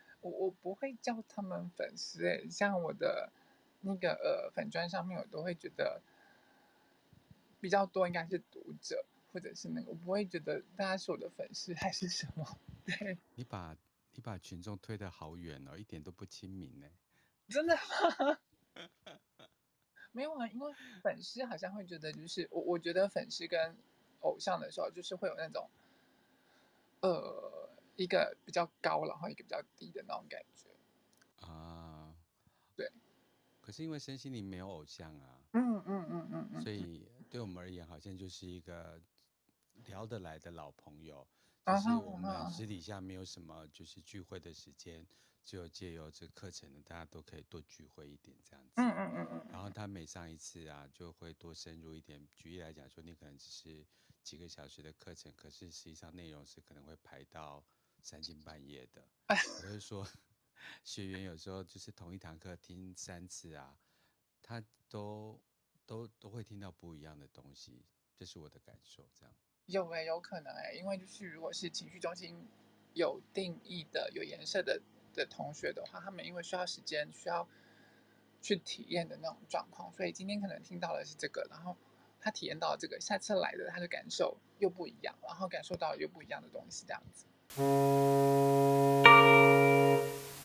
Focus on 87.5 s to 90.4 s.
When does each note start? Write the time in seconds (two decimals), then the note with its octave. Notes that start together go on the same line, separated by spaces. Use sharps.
87.58 C#3
89.06 A#4 D6